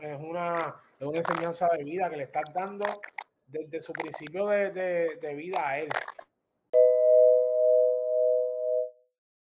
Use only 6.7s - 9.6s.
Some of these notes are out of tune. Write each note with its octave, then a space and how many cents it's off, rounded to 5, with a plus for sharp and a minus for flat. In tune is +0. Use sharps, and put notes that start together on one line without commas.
B4 +25 D#5 +0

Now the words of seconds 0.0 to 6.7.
una, es una enseñanza de vida que le estás dando desde su principio de, de, de vida a él